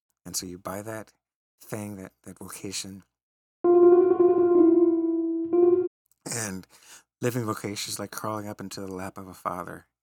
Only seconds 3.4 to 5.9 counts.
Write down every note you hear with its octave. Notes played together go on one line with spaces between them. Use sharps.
F4
F#4
F4
F#4
F4
F#4
F4
F#4
F4
D#4
E4
F4
F#4